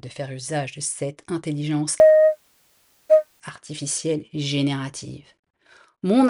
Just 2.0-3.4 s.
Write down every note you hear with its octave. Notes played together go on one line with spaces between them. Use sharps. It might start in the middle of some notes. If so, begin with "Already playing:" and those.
Already playing: D#5
D#5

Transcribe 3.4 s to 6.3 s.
artificielle générative. Mon